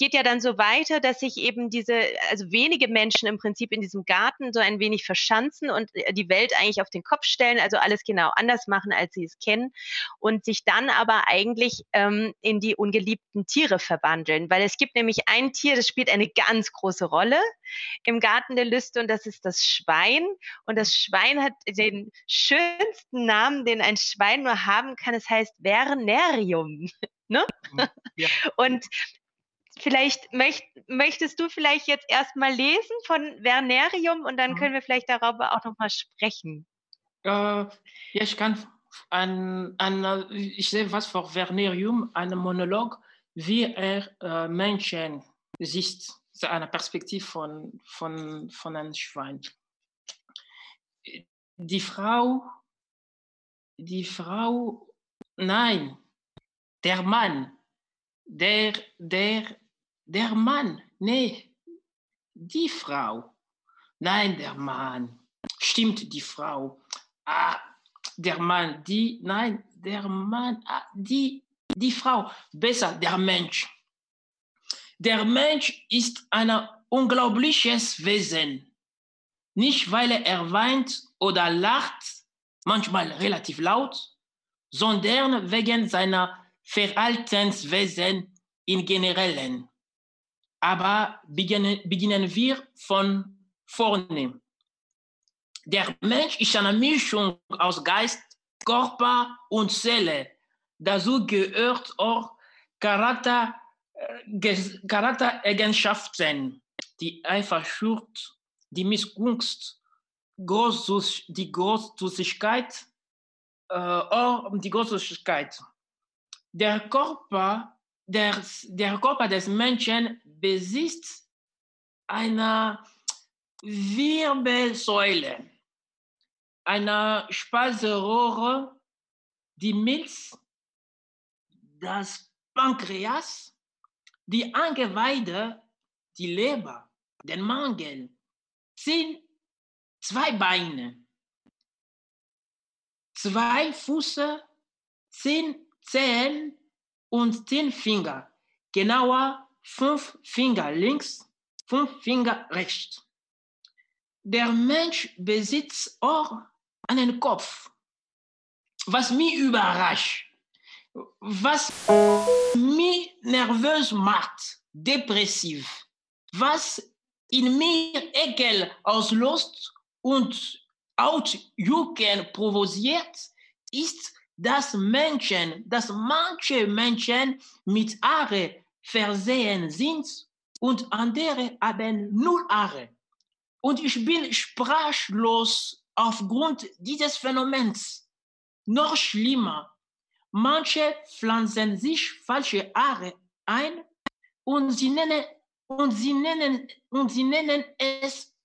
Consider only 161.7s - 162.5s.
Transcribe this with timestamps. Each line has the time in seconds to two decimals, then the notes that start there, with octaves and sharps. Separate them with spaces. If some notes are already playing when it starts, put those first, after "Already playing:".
161.88 G#3 E5
162.08 B5
162.27 B4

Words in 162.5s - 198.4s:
mich nervös macht, depressiv, was in mir Ekel auslöst und Outjucken provoziert, ist, dass Menschen, dass manche Menschen mit Haare versehen sind und andere haben null Haare. Und ich bin sprachlos aufgrund dieses Phänomens. Noch schlimmer, manche pflanzen sich falsche Haare ein und sie nennen, und sie nennen, und sie nennen es